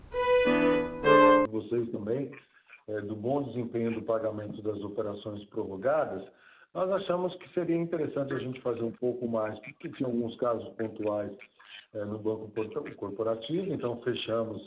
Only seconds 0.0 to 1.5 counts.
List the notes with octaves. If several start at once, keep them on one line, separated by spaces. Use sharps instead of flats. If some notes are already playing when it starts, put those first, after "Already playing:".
B4
E3 B3 D4
D3 G#3 D4 C5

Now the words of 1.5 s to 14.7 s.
vocês também, eh, do bom desempenho do pagamento das operações prorrogadas, nós achamos que seria interessante a gente fazer um pouco mais, porque tinha alguns casos pontuais é, no banco corporativo, então fechamos